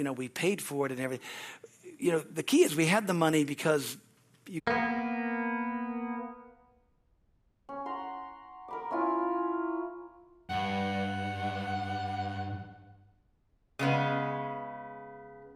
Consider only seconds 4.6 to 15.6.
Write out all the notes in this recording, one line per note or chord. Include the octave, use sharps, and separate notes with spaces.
A#3 B3
C#4
F#5 A#5 C6
A#4 B5 D6
C#4 E4 F4 G#5
G2 F#5
C#3 G#3 B3